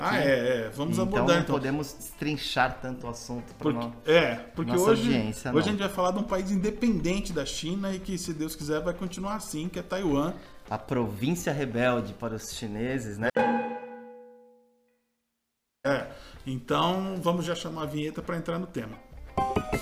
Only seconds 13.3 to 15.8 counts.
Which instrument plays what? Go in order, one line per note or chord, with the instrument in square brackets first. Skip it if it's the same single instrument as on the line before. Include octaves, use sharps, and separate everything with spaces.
[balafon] A#3 [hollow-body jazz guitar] B4 G#5